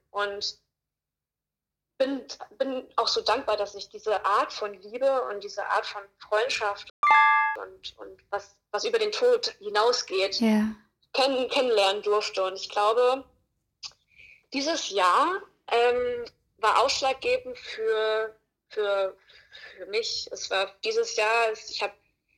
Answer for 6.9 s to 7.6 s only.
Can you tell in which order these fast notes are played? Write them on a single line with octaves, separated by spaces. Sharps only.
D6 C7 A5 G#6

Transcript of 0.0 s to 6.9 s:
Und bin, bin auch so dankbar, dass ich diese Art von Liebe und diese Art von Freundschaft